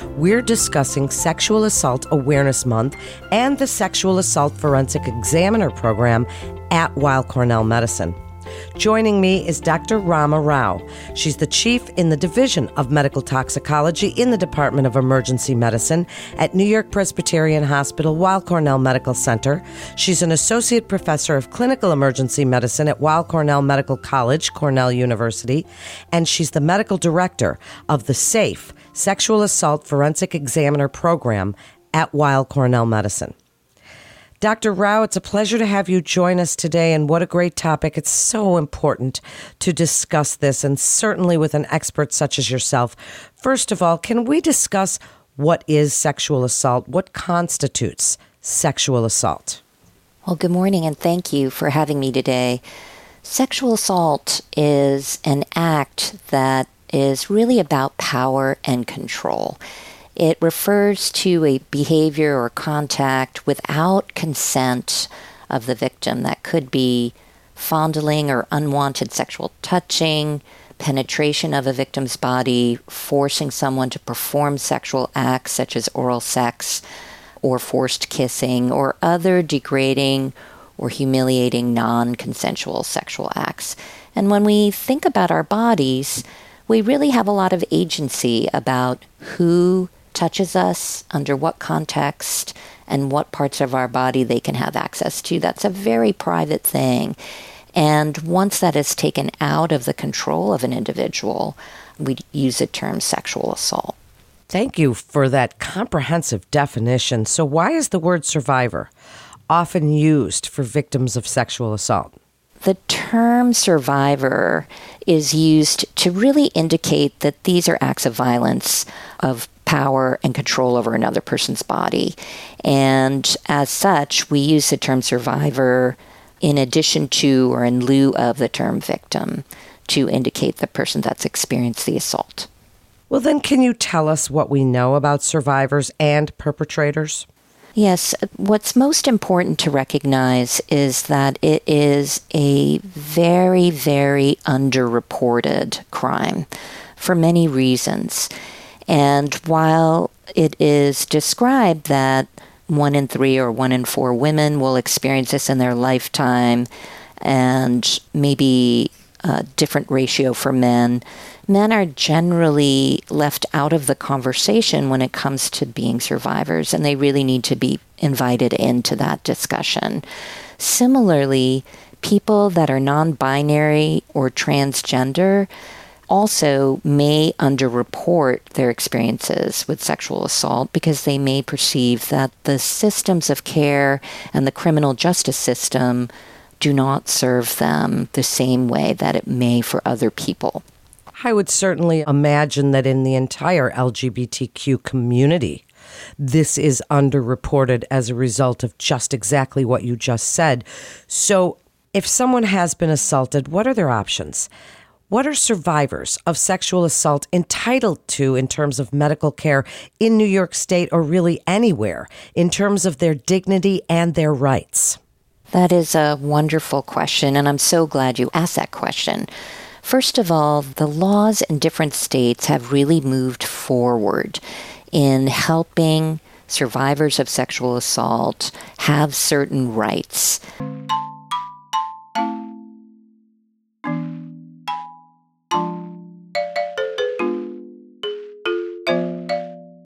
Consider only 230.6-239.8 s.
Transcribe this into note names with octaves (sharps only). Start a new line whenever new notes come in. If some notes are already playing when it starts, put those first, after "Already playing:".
Already playing: D3 G#3 C4
A5 C6
B5 D6
A5 C6
A3 C4 E4 F5 A5
E3 B3 D4
G#5 B5
F3 G#3 D4 F4 A5 C6
D5 F5
D5 F5
A4 C5
G#4 B4
G#3 B3 D4 F4
G#4
F4 A4
F3 B3 F4 C5 E5
D5 F5